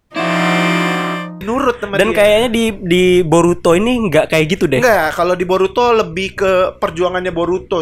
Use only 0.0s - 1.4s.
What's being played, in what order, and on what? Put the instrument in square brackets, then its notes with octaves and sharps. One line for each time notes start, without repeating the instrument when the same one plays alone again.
[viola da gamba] F3 D#4 [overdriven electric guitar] E4 F#4 [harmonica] C5 D5